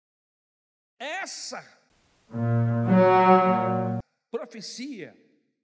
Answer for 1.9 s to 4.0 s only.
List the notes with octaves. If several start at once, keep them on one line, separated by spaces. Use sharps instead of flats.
A#2
F#3
A#2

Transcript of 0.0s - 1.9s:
Essa